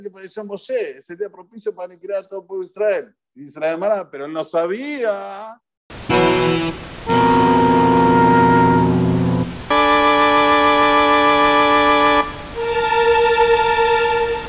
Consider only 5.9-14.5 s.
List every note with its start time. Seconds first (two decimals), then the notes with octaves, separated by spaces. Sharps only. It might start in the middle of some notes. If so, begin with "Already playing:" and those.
6.10 B2 E3 F#3 E4 B4
7.09 F2 B2 A#4
9.70 D4 A4 D5 G#5 B5
12.53 A#4 A5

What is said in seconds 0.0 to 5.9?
que falleció Moshe, ese día propicio para aniquilar a todo el pueblo de Israel. Y la Gemara, pero él no sabía